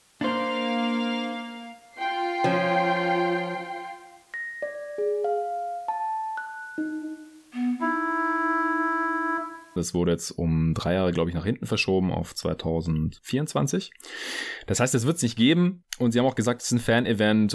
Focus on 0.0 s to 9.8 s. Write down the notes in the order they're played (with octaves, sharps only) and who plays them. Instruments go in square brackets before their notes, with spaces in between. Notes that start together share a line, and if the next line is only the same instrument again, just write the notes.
[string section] A#3 F5 [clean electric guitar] D4 C5
[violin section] F4 G5 C7
[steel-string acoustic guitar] F3 C#4
[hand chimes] A#6
D5
G#4
F5
A5
F#6
D#4
[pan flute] B3
[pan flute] D#4 [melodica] E4